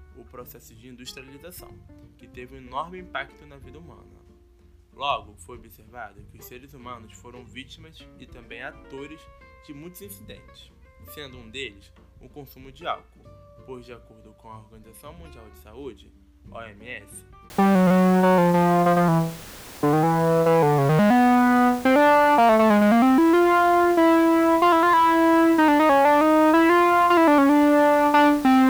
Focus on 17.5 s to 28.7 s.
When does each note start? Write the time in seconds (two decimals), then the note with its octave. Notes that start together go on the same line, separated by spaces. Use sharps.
17.58 G3
17.75 F#3
17.87 F3
17.90 F#3
18.23 F#3
18.38 F3
18.54 F3
18.86 F3
18.97 F3
19.08 E3
19.83 D3
19.93 D#3
20.03 E3
20.46 E3
20.63 D3
20.78 C#3
20.89 D#3
20.99 G#3
21.10 B3
21.85 C4
21.96 D4
22.38 A#3
22.49 A3
22.59 A3
22.70 G#3
22.81 G#3
22.92 A#3
23.02 C4
23.18 E4
23.33 F4
23.97 E4
24.62 F4
24.72 E4
24.83 F4
24.93 E4
25.58 D#4
25.68 D4
25.80 D#4
25.89 C#4
26.05 D4
26.21 D#4
26.54 E4
26.69 F4
27.10 F4
27.17 E4
27.28 D4
27.38 C#4
27.49 D4
28.14 D4
28.45 C4